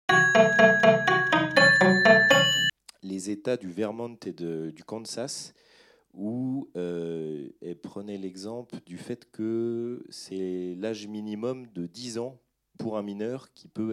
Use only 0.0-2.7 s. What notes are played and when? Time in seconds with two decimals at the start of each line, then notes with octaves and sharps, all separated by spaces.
0.09 F#4 G#6
0.35 A3
0.59 A3
0.84 A3
1.08 F#4
1.33 D#4
1.57 C#4 A6
1.81 F#3
2.06 A3
2.31 C#4 F#7